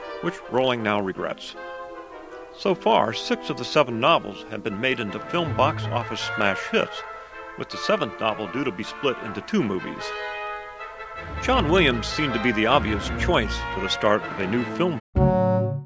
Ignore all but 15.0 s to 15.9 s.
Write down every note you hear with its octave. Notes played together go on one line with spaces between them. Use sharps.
A2 C#3 F#3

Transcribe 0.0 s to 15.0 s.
which Rowling now regrets. So far, six of the seven novels have been made into film box office smash hits, with the seventh novel due to be split into two movies. John Williams seemed to be the obvious choice for the start of a new film